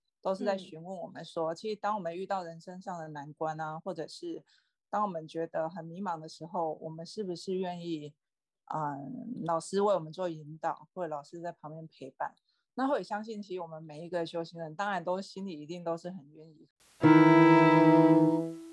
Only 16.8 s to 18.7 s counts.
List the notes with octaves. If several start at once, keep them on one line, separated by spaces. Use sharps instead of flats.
D#3 E3 D#4 E4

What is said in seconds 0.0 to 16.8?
都是在询问我们说，嗯、其实当我们遇到人生上的难关啊，或者是当我们觉得很迷茫的时候，我们是不是愿意？嗯，老师为我们做引导，或者老师在旁边陪伴。那会相信，其实我们每一个修行人，当然都心里一定都是很愿意。